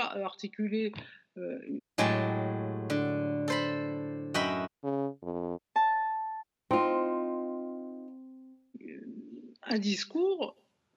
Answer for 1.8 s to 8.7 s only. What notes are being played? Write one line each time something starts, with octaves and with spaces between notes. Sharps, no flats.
A2 F#3 G#3 G4 G#5 A5
D3
A4 C5 B5
F#2 F#4 D#5 E5 G5 B5
C#3
F2
A5
C4 D#4 F4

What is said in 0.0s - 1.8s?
articuler